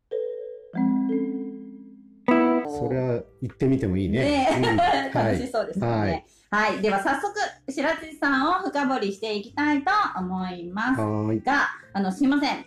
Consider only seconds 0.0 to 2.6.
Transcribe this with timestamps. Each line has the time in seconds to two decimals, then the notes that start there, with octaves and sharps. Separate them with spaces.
0.11 A4 B4 C#5
0.73 F3 G#3 C4
1.09 C#4 A4
2.28 B3 E4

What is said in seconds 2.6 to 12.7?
それは行ってみてもいいね。ねうん楽しそうですよね。はい。では早速、白土さんを深掘りしていきたいと思います。が、あの、すいません。